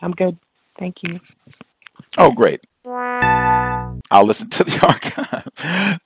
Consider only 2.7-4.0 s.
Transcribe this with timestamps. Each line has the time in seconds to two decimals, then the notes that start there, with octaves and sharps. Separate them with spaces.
2.87 B3
3.22 B1 A5